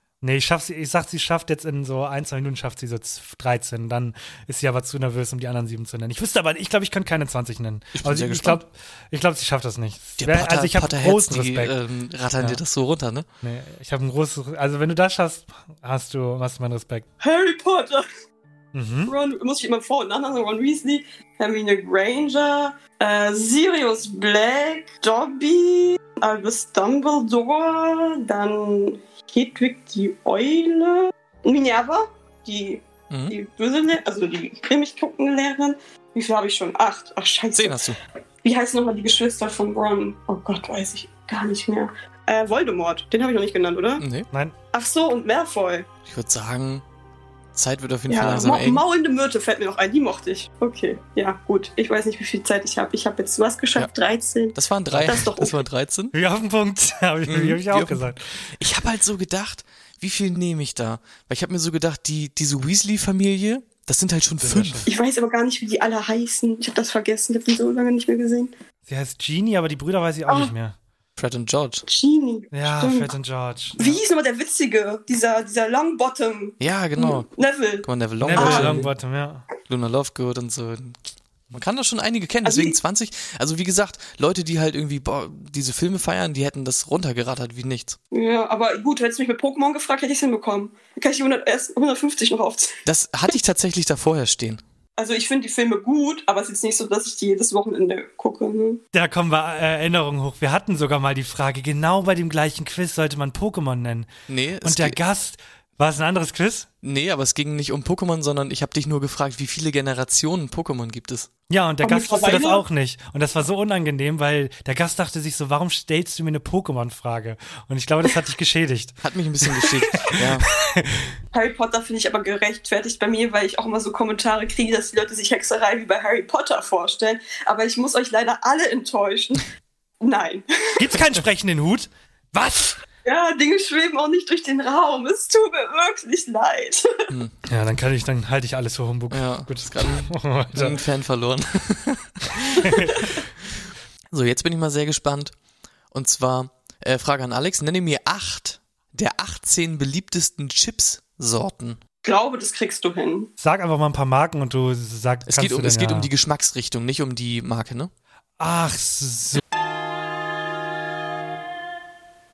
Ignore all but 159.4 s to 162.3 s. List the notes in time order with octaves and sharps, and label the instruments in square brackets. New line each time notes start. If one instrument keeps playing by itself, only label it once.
[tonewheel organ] D#3 F#4 [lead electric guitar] F4 [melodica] D#5 G#5 [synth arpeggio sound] A5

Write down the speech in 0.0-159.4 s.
Nee, ich schaff sie, ich sag, sie schafft jetzt in so ein, zwei Minuten schafft sie so z- 13. Dann ist sie aber zu nervös, um die anderen sieben zu nennen. Ich wüsste aber, ich glaube, ich könnte keine 20 nennen. Ich sehr ich glaube, ich glaube, sie schafft das nicht. Die Wer- Potter, also ich habe großen die Respekt. ähm, rattern Ja. dir das so runter, ne? nee, ich habe ein großes, also wenn du das schaffst, hast du, hast du meinen Respekt. Harry Potter. Mhm. Ron, muss ich immer Vor- und sagen? Ron Weasley, Hermine Granger, äh, Sirius Black, Dobby, Albus Dumbledore, dann Hedwig die Eule, Minerva, die, Mhm. die böse, also die grimmig guckende Lehrerin. Wie viel habe ich schon? Acht. Ach, scheiße. Zehn hast du. Wie heißen nochmal die Geschwister von Ron? Oh Gott, weiß ich gar nicht mehr. Äh, Voldemort, den habe ich noch nicht genannt, oder? Nee. Nein, Ach so, und Malfoy. Ich würde sagen, Zeit wird auf jeden Fall Ja, langsam Ma eng. maulende Myrte fällt mir noch ein, die mochte ich. Okay, ja, gut. Ich weiß nicht, wie viel Zeit ich habe. Ich habe jetzt was geschafft? 13. Das waren drei. Das ist doch das okay. waren 13. wie auf den Punkt, habe ich, Mhm, wie hab ich auch gesagt. Ich habe halt so gedacht, wie viel nehme ich da? Weil ich habe mir so gedacht, die, diese Weasley-Familie, das sind halt schon fünf. ja Ich weiß aber gar nicht, wie die alle heißen. Ich habe das vergessen. Ich habe die so lange nicht mehr gesehen. Sie heißt Genie, aber die Brüder weiß ich auch Oh. nicht mehr. Fred und George. Genie. Ja, Stimmt. Fred und George. Wie hieß nochmal der Witzige? Dieser, dieser Longbottom. Ja, genau. Neville. Guck mal, Neville Neville Longbottom, Longbottom, ja. Luna Lovegood und so. Man kann da schon einige kennen, Also deswegen die- 20. Also wie gesagt, Leute, die halt irgendwie boah, diese Filme feiern, die hätten das runtergerattert wie nichts. Ja, aber gut, hättest du mich mit Pokémon gefragt, hätte ich es hinbekommen. Dann kann ich die 100, erst 150 noch aufzählen. Das hatte ich tatsächlich da vorher stehen. Also ich finde die Filme gut, aber es ist jetzt nicht so, dass ich die jedes Wochenende gucke. Ne? Da kommen wir äh, Erinnerungen hoch. Wir hatten sogar mal die Frage, genau bei dem gleichen Quiz sollte man Pokémon nennen. Nee, es Und der Gast, war es ein anderes Quiz? nee, aber es ging nicht um Pokémon, sondern ich habe dich nur gefragt, wie viele Generationen Pokémon gibt es? Ja, und der Aber Gast wusste das mittlerweile- auch nicht. Und das war so unangenehm, weil der Gast dachte sich so, warum stellst du mir eine Pokémon-Frage? Und ich glaube, das hat dich geschädigt. Hat mich ein bisschen geschickt. ja. Harry Potter finde ich aber gerechtfertigt bei mir, weil ich auch immer so Kommentare kriege, dass die Leute sich Hexerei wie bei Harry Potter vorstellen. Aber ich muss euch leider alle enttäuschen. Nein. Gibt's keinen sprechenden Hut? Was? Ja, Dinge schweben auch nicht durch den Raum. Es tut mir wirklich leid. Ja, dann kann ich, dann halte ich alles für Humbug. Ja, Gut. ist gerade einen Fan verloren. so, jetzt bin ich mal sehr gespannt. Und zwar, äh, Frage an Alex, nenne mir acht der 18 beliebtesten Chips-Sorten. Ich glaube, das kriegst du hin. Sag einfach mal ein paar Marken und du sagst, Es geht, um, du es denn, geht ja. um die Geschmacksrichtung, nicht um die Marke, ne? Ach Ich so.